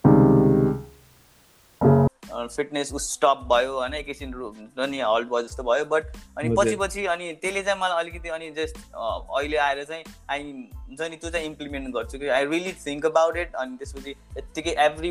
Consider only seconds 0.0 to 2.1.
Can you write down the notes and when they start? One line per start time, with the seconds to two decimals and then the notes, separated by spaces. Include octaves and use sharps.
0.04 C#2 C3 D#3 G3
1.81 F#1 C#3